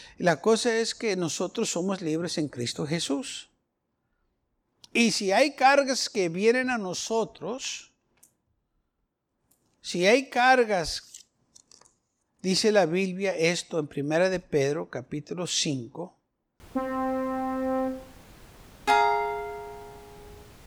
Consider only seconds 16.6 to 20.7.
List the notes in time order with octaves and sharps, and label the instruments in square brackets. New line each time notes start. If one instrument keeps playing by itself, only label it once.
[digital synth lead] C4
[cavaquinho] G#4 F5 A#5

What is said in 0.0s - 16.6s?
la cosa es que nosotros somos libres en Cristo Jesús. Y si hay cargas que vienen a nosotros, si hay cargas Dice la Biblia esto en Primera de Pedro, capítulo 5,